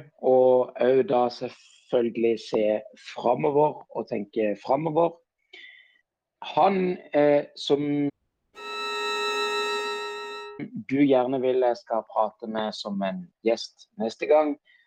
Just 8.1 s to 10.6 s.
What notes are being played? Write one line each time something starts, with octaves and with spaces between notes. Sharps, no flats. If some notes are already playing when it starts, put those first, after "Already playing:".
G#4 A#5 E6